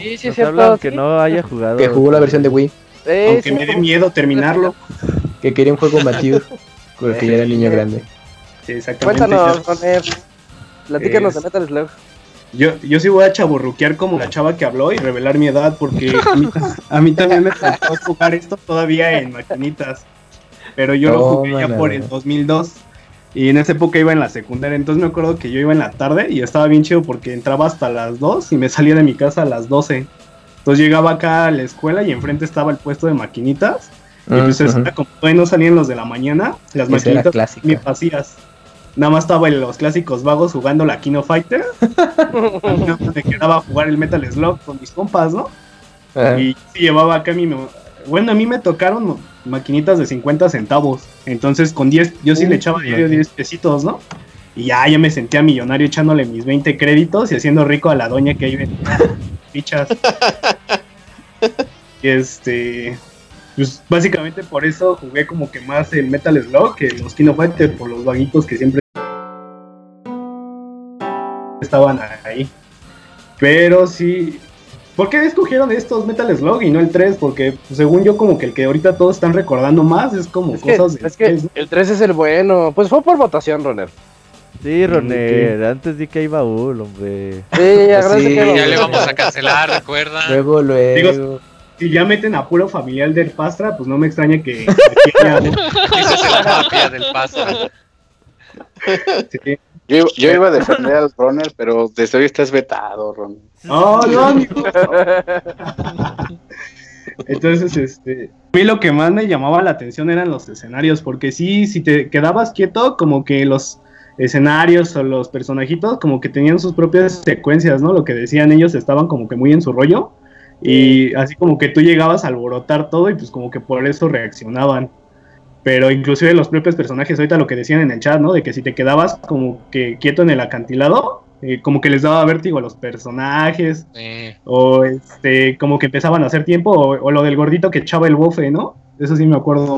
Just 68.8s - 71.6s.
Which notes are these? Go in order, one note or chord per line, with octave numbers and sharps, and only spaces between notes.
F#3 D4 A4 C5
B3
G3 B3 C#4 E4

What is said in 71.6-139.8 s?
estaban ahí. Pero sí... ¿Por qué escogieron estos Metal Slug y no el 3? Porque pues, según yo como que el que ahorita todos están recordando más es como Es que, cosas es que 3, ¿no? el 3 es el bueno. Pues fue por votación, Roner. Sí, Roner, antes di que hay baúl, hombre. Sí, agradece Sí, que Ya le vamos a cancelar, recuerda. Luego, luego. Si ya meten a puro familiar del Pastra, pues no me extraña que... haya- Dices de la mafia del paso. sí. Yo, yo iba a defender al Runner, pero desde hoy estás vetado, Ron. No, no, amigo. Entonces, este, a mí lo que más me llamaba la atención eran los escenarios, porque sí, si te quedabas quieto, como que los escenarios o los personajitos como que tenían sus propias secuencias, ¿no? Lo que decían ellos estaban como que muy en su rollo y así como que tú llegabas a alborotar todo y pues como que por eso reaccionaban. Pero inclusive los propios personajes, ahorita lo que decían en el chat, ¿no? De que si te quedabas como que quieto en el acantilado, eh, como que les daba vértigo a los personajes, Sí. o este, como que empezaban a hacer tiempo, o, o lo del gordito que echaba el bofe, ¿no? Eso sí me acuerdo